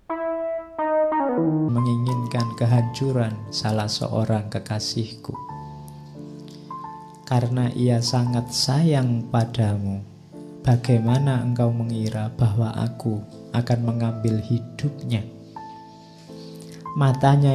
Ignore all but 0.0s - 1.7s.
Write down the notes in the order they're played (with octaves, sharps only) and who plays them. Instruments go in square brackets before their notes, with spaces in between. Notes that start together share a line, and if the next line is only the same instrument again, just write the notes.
[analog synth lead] E4
D#4
D#4
C#4
B3
E3
D#3